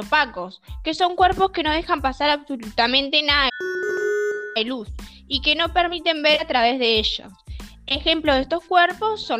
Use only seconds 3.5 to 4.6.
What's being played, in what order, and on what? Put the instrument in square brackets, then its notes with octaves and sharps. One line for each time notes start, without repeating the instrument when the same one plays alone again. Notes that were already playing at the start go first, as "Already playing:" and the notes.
Already playing: [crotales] F#6 A6
[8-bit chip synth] F#4
G#4
F#4
G#4